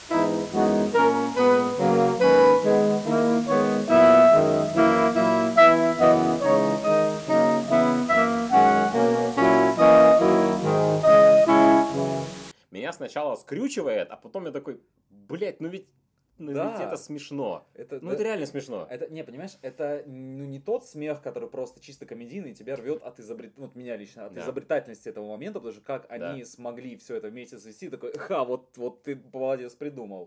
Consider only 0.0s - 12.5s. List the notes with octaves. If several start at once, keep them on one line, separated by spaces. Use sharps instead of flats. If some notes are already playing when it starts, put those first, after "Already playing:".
G#2 E3 B3 D#4 E4
F#2 E3 G#3 B3 D#4 F#4
A#2 A#3 C#4 A#4
A#2 G#3 B3 B4
C#3 F#3 A#3
G#2 D#3 A#3 C#4 B4
D#3 G#3 B3
D#3 A#3 E4
D#3 G#3 B3 C#5
A#2 F#3 B3 E4 E5
F#2 D#3 G#3
F#2 E3 A#3 E4
A#2 F#3 A#3 E4
E3 B3 E4 E5
F#2 C#3 E3 B3 D#5
C#3 E3 G#3 D#4 C#5
D#3 G#3 D#4 D#5
C#3 F#3 A#3 D#4
C#3 E3 B3 E4 E5
F#2 E3 A#3 E5
F#2 D#3 G#3 C#4 F#5
B2 A#3 C#4
A#2 F#3 C#4 E4
E3 A#3 C#4 D#5
F#2 D#3 F#3 A#3 E4
G#2 D#3 G#3
C#3 E3 G#3 D#5
C#3 G#3 C#4 E4
F#2 C#3 E3